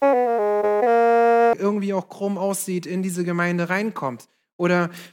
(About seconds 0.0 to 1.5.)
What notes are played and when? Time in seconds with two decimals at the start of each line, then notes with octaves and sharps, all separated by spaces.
0.02 C#4
0.14 B3
0.27 A#3
0.38 G#3
0.63 G#3
0.82 B3
0.86 A#3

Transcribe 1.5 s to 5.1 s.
irgendwie auch krumm aussieht, in diese Gemeinde reinkommt. Oder